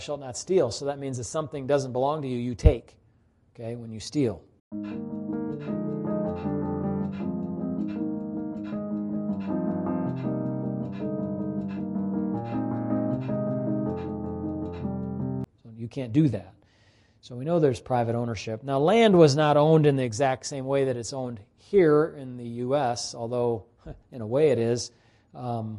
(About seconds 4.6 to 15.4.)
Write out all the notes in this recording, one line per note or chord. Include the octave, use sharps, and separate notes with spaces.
G#2
D#3 A#3
G#2
D#3 A#3
D3
F3 G#3 D#4
D3
F3 G#3 D#4
F2
D3 G3 D4
F2
D3 G3 D4
G2
F3 G#3 C4
G2
F3 G#3 C4
G#2
D#3 A#3
G#2
D#3 A#3
G#2
D#3 G#3
G#2
D#3 G#3
G2
F3 C4 D#4
G2
F3 C4 D#4
C3
G3 A#3 D#4
C3
G3 A#3 D#4
G2
D3 G#3 D#4
G2
D3 G#3 D#4
G2
D#3 A#3
G2
D#3 A#3
A#2
G#3 C4 D#4
A#2
G#3 C4 D#4
C3
D#3 G#3 D#4
C3
D#3 G#3 D#4
F2
D#3 G#3
F2
D#3 G#3
F2
C3 G3
F2
C3 G3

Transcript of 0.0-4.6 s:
shalt not steal. So that means if something doesn't belong to you, you take, okay, when you steal.